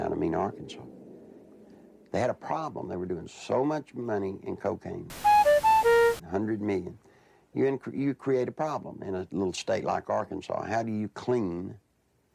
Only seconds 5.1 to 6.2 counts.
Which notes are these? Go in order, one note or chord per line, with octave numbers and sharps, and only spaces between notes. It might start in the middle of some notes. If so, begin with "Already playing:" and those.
G#5
D5
A5
A#4